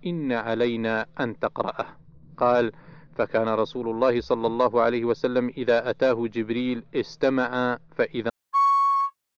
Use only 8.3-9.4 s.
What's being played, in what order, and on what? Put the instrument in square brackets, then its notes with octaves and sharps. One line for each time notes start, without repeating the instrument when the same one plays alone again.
[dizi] C#6